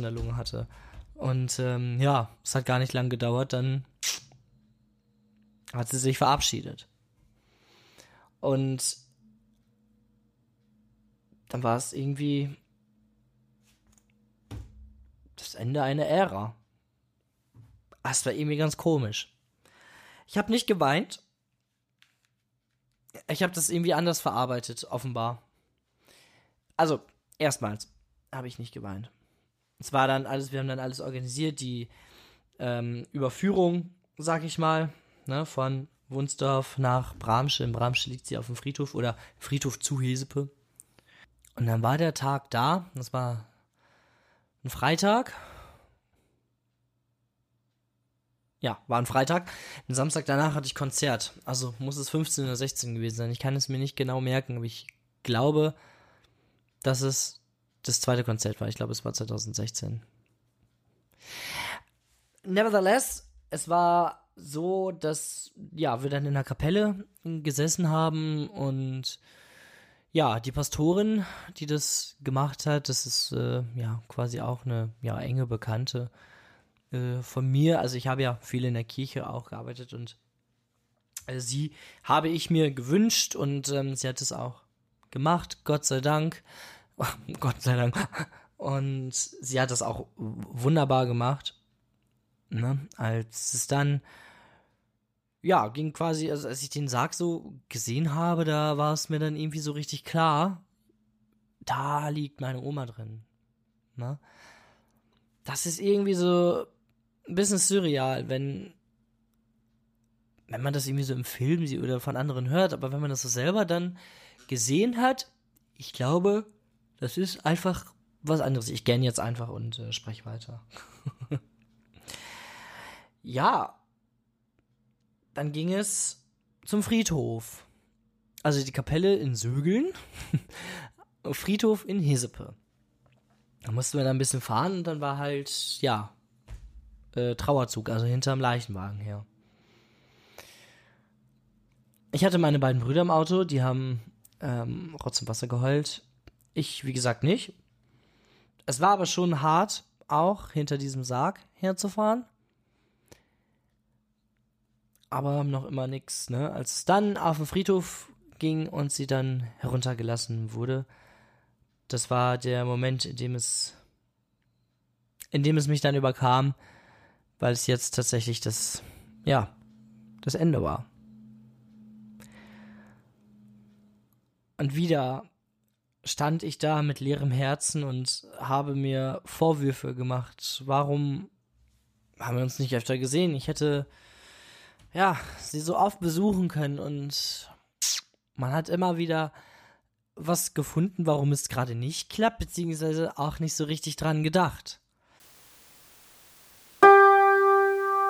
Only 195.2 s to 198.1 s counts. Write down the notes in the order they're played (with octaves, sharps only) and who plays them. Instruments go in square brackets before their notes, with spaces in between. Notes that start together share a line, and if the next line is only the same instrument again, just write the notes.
[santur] G4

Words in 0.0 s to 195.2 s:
in der Lunge hatte. Und ähm, ja, es hat gar nicht lang gedauert, dann hat sie sich verabschiedet. Und dann war es irgendwie das Ende einer Ära. Das war irgendwie ganz komisch. Ich habe nicht geweint, ich habe das irgendwie anders verarbeitet, offenbar. Also, erstmals habe ich nicht geweint. Es war dann alles, wir haben dann alles organisiert, die ähm, Überführung, sag ich mal, ne, von Wunsdorf nach Bramsche. In Bramsche liegt sie auf dem Friedhof oder Friedhof zu Hesepe. Und dann war der Tag da, das war ein Freitag. Ja, war ein Freitag. Den Samstag danach hatte ich Konzert. Also muss es 15 oder 16 gewesen sein. Ich kann es mir nicht genau merken, aber ich glaube, dass es das zweite Konzert war. Ich glaube, es war 2016. Nevertheless, es war so, dass ja, wir dann in der Kapelle gesessen haben und ja, die Pastorin, die das gemacht hat, das ist äh, ja quasi auch eine ja enge Bekannte äh, von mir. Also ich habe ja viel in der Kirche auch gearbeitet und äh, sie habe ich mir gewünscht und ähm, sie hat es auch gemacht, Gott sei Dank. Gott sei Dank. Und sie hat das auch wunderbar gemacht. Ne? Als es dann ja, ging quasi, also als ich den Sarg so gesehen habe, da war es mir dann irgendwie so richtig klar, da liegt meine Oma drin. Ne? Das ist irgendwie so ein bisschen surreal, wenn, wenn man das irgendwie so im Film sieht oder von anderen hört, aber wenn man das so selber dann gesehen hat, ich glaube, das ist einfach was anderes. Ich gern jetzt einfach und äh, spreche weiter. ja, dann ging es zum Friedhof. Also die Kapelle in Sögeln, Friedhof in Hesepe. Da mussten wir dann ein bisschen fahren und dann war halt, ja, äh, Trauerzug, also hinterm Leichenwagen her. Ich hatte meine beiden Brüder im Auto, die haben ähm, Rotz und Wasser geheult. Ich, wie gesagt, nicht. Es war aber schon hart, auch hinter diesem Sarg herzufahren aber noch immer nix, ne? Als es dann auf den Friedhof ging und sie dann heruntergelassen wurde, das war der Moment, in dem es, in dem es mich dann überkam, weil es jetzt tatsächlich das, ja, das Ende war. Und wieder stand ich da mit leerem Herzen und habe mir Vorwürfe gemacht. Warum haben wir uns nicht öfter gesehen? Ich hätte ja, sie so oft besuchen können und man hat immer wieder was gefunden, warum es gerade nicht klappt, beziehungsweise auch nicht so richtig dran gedacht.